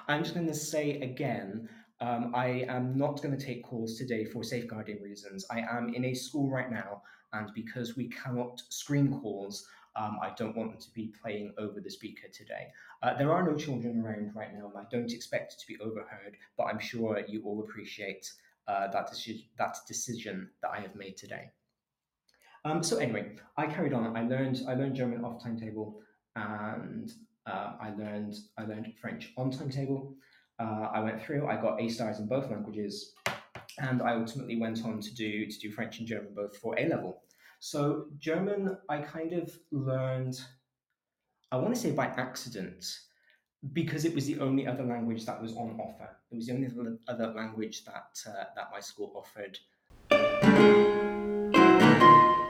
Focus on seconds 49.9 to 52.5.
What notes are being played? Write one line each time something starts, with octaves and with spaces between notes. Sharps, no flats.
D5
C#2 G3 A3 D4
G#3 F4 G#4
F#3 E4 C5
D3 E3 A#3 B3 D#4
F4 D#5 C6